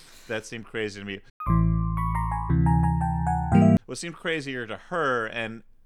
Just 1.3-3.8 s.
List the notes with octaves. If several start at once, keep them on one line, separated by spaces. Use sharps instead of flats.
D#6
A1 A2 E3 C6 D6
B5 C#6
A#5 C6
G#5 A#5
D2 C3 E3
G#5 A#5
G#5 A#5
G5 A5
F#5 G#5
G#2 E3 G3 A#3 F5 G5
E5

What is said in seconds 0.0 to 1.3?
that seemed crazy to me.